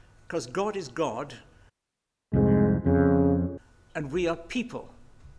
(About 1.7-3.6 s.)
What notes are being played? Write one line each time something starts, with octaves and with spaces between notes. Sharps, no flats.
C2 F2 G#2 G#3
F2 C#3